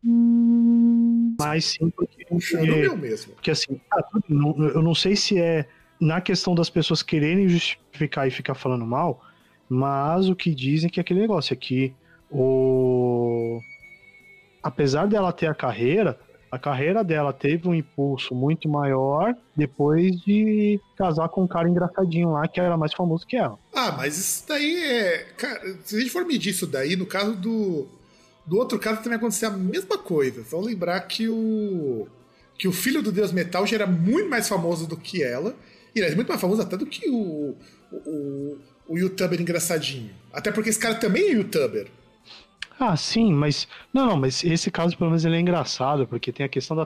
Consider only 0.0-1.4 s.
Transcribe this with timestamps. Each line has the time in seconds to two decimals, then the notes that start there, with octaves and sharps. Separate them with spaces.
0.04 A#3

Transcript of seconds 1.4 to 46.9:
mais sim, porque, o chorume é o mesmo. Porque assim, ah, eu não sei se é na questão das pessoas quererem justificar e ficar falando mal, mas o que dizem é que é aquele negócio é que o apesar dela ter a carreira, a carreira dela teve um impulso muito maior depois de casar com um cara engraçadinho lá que era mais famoso que ela. Ah, mas isso daí é. Cara, se a gente for medir isso daí, no caso do. Do outro caso também aconteceu a mesma coisa. Só lembrar que o. Que o filho do Deus Metal já era muito mais famoso do que ela. E ele é muito mais famoso até do que o. O, o youtuber engraçadinho. Até porque esse cara também é youtuber. Ah, sim, mas. Não, não, mas esse caso pelo menos ele é engraçado, porque tem a questão da